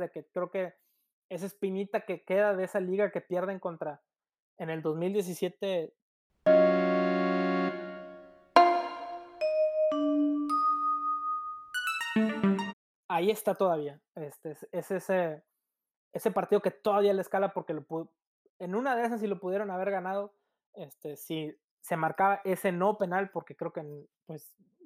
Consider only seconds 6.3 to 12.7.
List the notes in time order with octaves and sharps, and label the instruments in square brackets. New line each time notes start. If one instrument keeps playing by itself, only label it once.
[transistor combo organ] F#3 C#4 F4 [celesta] D#5
[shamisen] F4
[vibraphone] D#5
D4
D#6
[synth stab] F#6
E6
A#5
A3
D4
G3
A#5